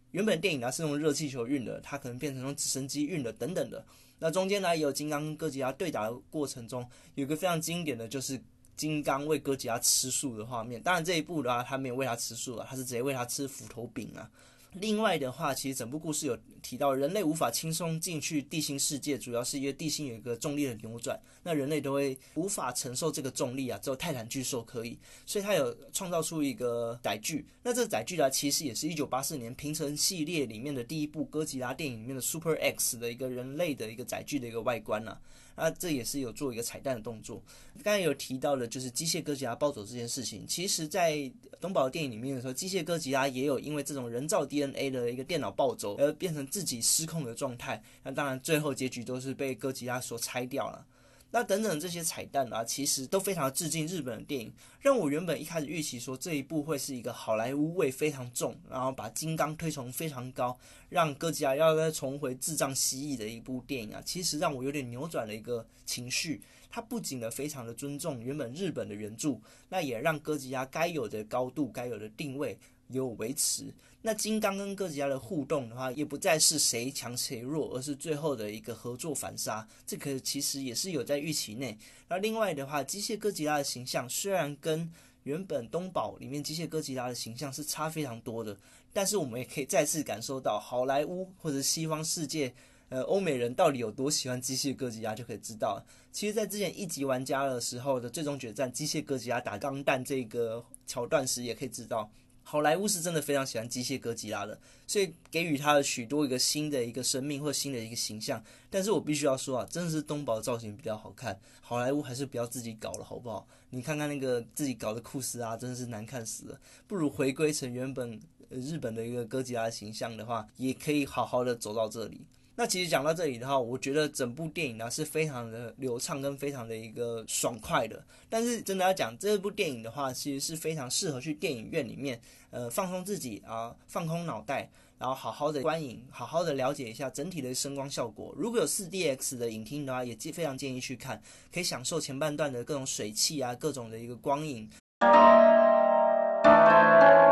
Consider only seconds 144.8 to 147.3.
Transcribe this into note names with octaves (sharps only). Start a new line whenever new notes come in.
G3 A#3
D#5 E5 A#5 C6
E3 A3 D4 D#4
E4 C5
C#4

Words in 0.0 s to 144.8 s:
原本电影呢是用热气球运的，它可能变成用直升机运的等等的。那中间呢，也有金刚跟哥吉拉对打的过程中，有一个非常经典的就是金刚为哥吉拉吃素的画面。当然这一部的话，他没有喂他吃素啊，他是直接喂他吃斧头饼啊。另外的话，其实整部故事有提到，人类无法轻松进去地心世界，主要是因为地心有一个重力的扭转，那人类都会无法承受这个重力啊，只有泰坦巨兽可以，所以他有创造出一个载具。那这载具呢，其实也是一九八四年平成系列里面的第一部哥吉拉电影里面的 Super X 的一个人类的一个载具的一个外观啊。那这也是有做一个彩蛋的动作。刚才有提到的，就是机械哥吉拉暴走这件事情。其实，在东宝电影里面的时候，机械哥吉拉也有因为这种人造 DNA 的一个电脑暴走而变成自己失控的状态。那当然，最后结局都是被哥吉拉所拆掉了。那等等这些彩蛋啊，其实都非常致敬日本的电影，让我原本一开始预期说这一部会是一个好莱坞味非常重，然后把金刚推崇非常高，让哥吉拉要再重回智障蜥蜴的一部电影啊，其实让我有点扭转了一个情绪。它不仅呢非常的尊重原本日本的原著，那也让哥吉拉该有的高度、该有的定位。有维持，那金刚跟哥吉拉的互动的话，也不再是谁强谁弱，而是最后的一个合作反杀。这个其实也是有在预期内。那另外的话，机械哥吉拉的形象虽然跟原本东宝里面机械哥吉拉的形象是差非常多的，但是我们也可以再次感受到好莱坞或者西方世界，呃，欧美人到底有多喜欢机械哥吉拉，就可以知道。其实，在之前一级玩家的时候的最终决战，机械哥吉拉打钢弹这个桥段时，也可以知道。好莱坞是真的非常喜欢机械哥吉拉的，所以给予他了许多一个新的一个生命或新的一个形象。但是我必须要说啊，真的是东宝造型比较好看，好莱坞还是不要自己搞了，好不好？你看看那个自己搞的库斯啊，真的是难看死了。不如回归成原本日本的一个哥吉拉形象的话，也可以好好的走到这里。那其实讲到这里的话，我觉得整部电影呢是非常的流畅跟非常的一个爽快的。但是真的要讲这部电影的话，其实是非常适合去电影院里面，呃，放松自己啊，放空脑袋，然后好好的观影，好好的了解一下整体的声光效果。如果有四 DX 的影厅的话，也非常建议去看，可以享受前半段的各种水汽啊，各种的一个光影。